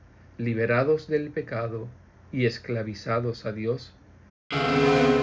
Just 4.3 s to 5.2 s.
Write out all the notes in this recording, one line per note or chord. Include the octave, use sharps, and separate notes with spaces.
C#2 B3 C4 G#4 A4 F5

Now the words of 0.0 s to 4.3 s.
liberados del pecado y esclavizados a Dios,